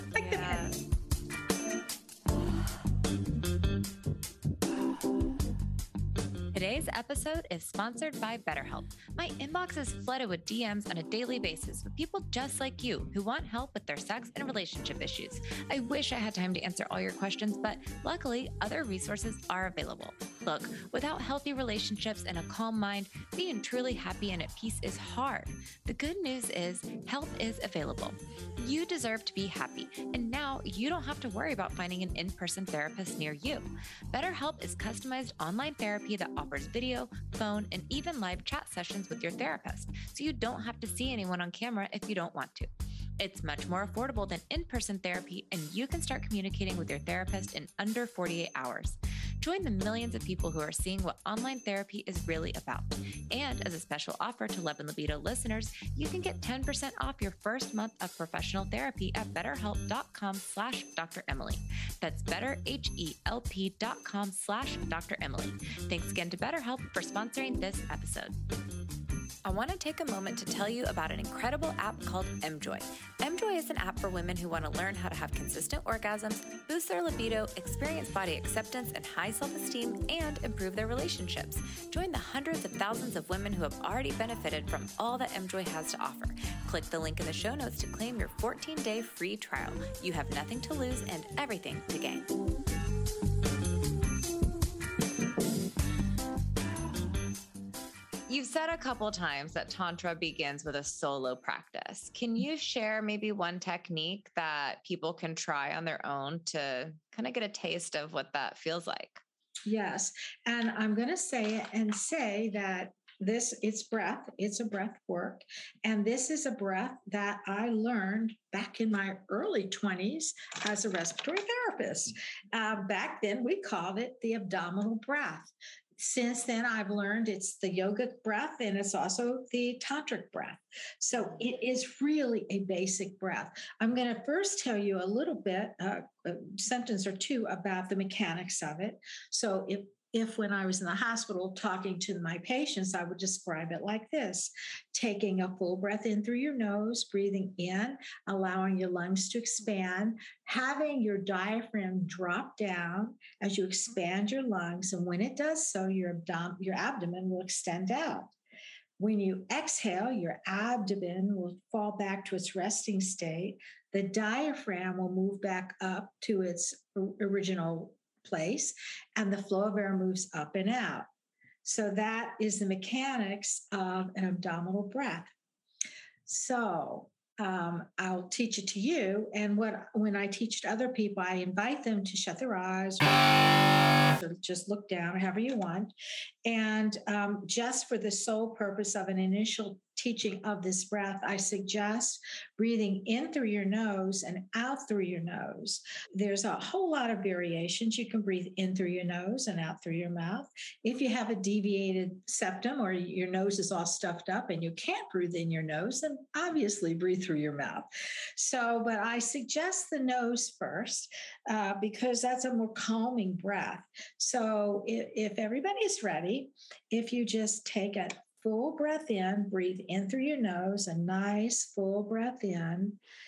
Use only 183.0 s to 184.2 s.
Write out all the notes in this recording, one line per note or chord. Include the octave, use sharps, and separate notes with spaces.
D3 G4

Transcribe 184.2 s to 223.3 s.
or just look down, however you want, and um, just for the sole purpose of an initial teaching of this breath, I suggest breathing in through your nose and out through your nose. There's a whole lot of variations. You can breathe in through your nose and out through your mouth. If you have a deviated septum or your nose is all stuffed up and you can't breathe in your nose, then obviously breathe through your mouth. So, but I suggest the nose first uh, because that's a more calming breath. So, if, if everybody's ready, if you just take a full breath in, breathe in through your nose, a nice full breath in.